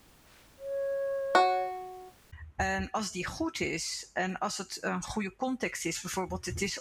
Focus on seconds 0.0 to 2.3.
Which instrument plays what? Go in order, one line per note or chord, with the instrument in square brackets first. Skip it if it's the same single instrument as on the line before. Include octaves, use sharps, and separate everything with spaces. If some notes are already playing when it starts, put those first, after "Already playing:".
[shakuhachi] C#5
[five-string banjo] F#4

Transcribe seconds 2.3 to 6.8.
En als die goed is en als het een goede context is, bijvoorbeeld het is